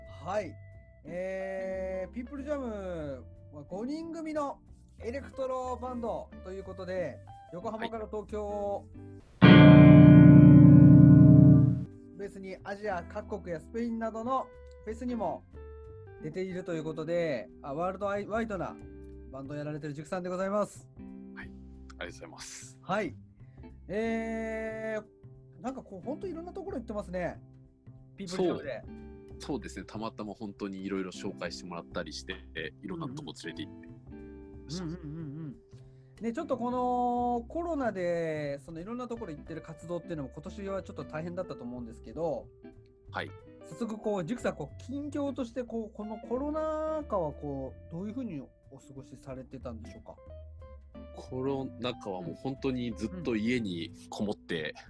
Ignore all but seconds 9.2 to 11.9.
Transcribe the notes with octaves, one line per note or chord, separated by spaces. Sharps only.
B1 F2 D3 G#3